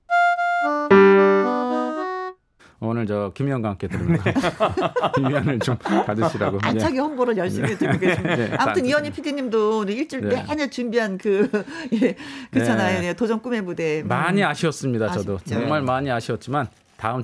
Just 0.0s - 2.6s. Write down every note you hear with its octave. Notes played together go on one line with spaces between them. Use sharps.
F5
F5
D4
G3 D4
D4
B3
D#4
F#4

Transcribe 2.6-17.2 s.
오늘 저 김희영과 함께 들으면 위안을 좀 받으시라고. 알차게 예. 홍보를 열심히 네. 듣고 계십니다. 네. 아무튼 이현희 PD님도 일주일 네. 내내 준비한 그 예, 그렇잖아요. 네. 도전 꿈의 무대. 많이 아쉬웠습니다. 저도 아쉽죠. 정말 많이 아쉬웠지만 다음